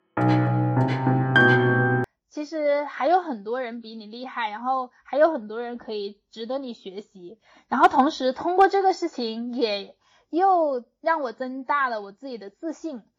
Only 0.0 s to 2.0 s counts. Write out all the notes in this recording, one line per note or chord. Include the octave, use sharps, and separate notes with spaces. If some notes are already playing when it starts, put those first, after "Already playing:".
B1
B1
C3
C3
B2 G6
B2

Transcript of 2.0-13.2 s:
其实还有很多人比你厉害，然后还有很多人可以值得你学习，然后同时通过这个事情也又让我增大了我自己的自信，